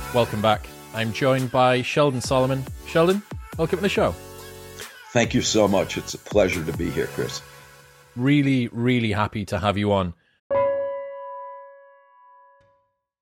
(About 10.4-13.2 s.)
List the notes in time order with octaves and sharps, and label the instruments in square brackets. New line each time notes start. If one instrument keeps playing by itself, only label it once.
[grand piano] C#5 B5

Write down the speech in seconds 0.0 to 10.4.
welcome back. I'm joined by Sheldon Solomon. Sheldon, welcome to the show. Thank you so much. It's a pleasure to be here, Chris. Really, really happy to have you on.